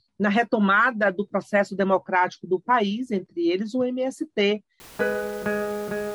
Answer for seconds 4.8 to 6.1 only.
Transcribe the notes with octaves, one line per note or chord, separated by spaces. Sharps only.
G#3 B4
G#3
G#3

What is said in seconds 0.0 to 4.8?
na retomada do processo democrático do país, entre eles o MST,